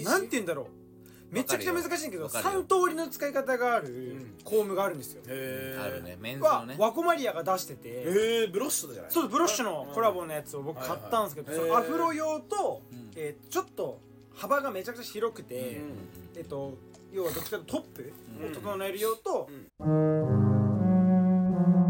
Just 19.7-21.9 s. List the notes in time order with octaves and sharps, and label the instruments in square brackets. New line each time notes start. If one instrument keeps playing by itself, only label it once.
[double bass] D#3
G#2 C3
F#3
F3 F#3